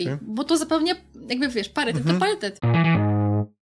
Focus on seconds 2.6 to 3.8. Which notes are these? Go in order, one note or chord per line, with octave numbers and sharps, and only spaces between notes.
A#2
E3
E3
G#2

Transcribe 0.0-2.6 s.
Okay. Bo to zapewnia, jakby wiesz, parytet mhm. to parytet.